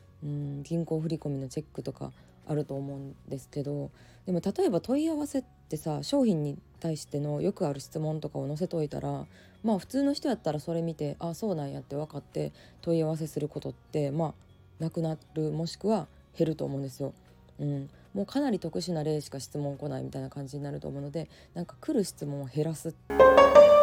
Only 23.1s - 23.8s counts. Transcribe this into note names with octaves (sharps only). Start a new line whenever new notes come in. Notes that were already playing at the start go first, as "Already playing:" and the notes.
Already playing: C#2
C5
C#5
D5